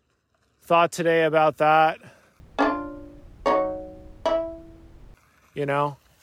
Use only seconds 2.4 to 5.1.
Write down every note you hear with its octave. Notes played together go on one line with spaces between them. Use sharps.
C#4 D4 F4
F#3 D#4 C#5
E4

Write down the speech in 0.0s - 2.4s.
thought today about that.